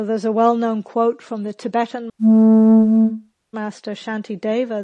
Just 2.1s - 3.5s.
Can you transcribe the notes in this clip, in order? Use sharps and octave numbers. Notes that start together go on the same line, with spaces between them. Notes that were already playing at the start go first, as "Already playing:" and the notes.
A3